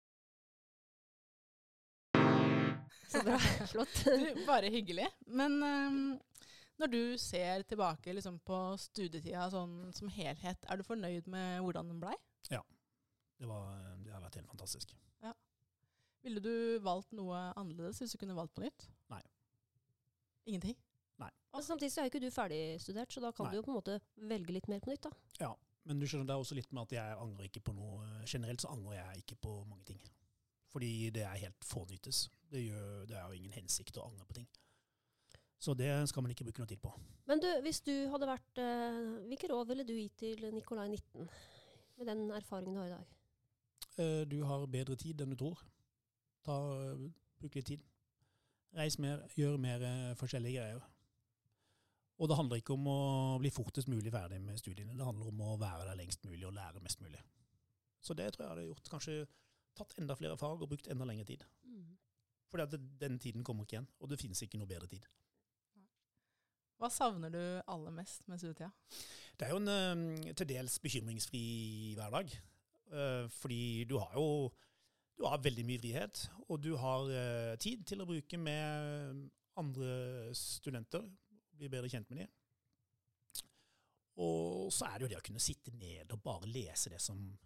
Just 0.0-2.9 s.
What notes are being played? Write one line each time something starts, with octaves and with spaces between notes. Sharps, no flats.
A2 C3 D#3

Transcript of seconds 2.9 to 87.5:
Så bra. Flott. Du, bare hyggelig. Men um, når du ser tilbake liksom, på studietida sånn, som helhet, er du fornøyd med hvordan den blei? Det, var, det har vært helt fantastisk. Ville du valgt noe annerledes hvis du kunne valgt på nytt? Nei. Ingenting? Men samtidig så er jo ikke du ferdigstudert, så da kan Nei. du jo på en måte velge litt mer på nytt. da. Ja, men du skjønner, det er også litt med at jeg angrer ikke på noe. Generelt så angrer jeg ikke på mange ting. Fordi det er helt fånyttes. Det, gjør, det er jo ingen hensikt å angre på ting. Så det skal man ikke bruke noe tid på. Men du, hvis du hadde vært eh, Hvilke råd ville du gitt til Nikolai 19 med den erfaringen du har i dag? Eh, Du har bedre tid enn du tror. Ta, eh, bruk litt tid. Reis mer, gjør mer eh, forskjellige greier. Og det handler ikke om å bli fortest mulig ferdig med studiene. Det handler om å være der lengst mulig og lære mest mulig. Så det tror jeg hadde gjort. Kanskje tatt enda flere fag og brukt enda lengre tid. Fordi at den tiden kommer ikke igjen, og det finnes ikke noe bedre tid. Hva savner du aller mest med studietida? Det er jo en til dels bekymringsfri hverdag. Eh, fordi du har jo du har veldig mye frihet, og du har eh, tid til å bruke med andre studenter. Bli bedre kjent med dem. Og så er det jo det å kunne sitte ned og bare lese det som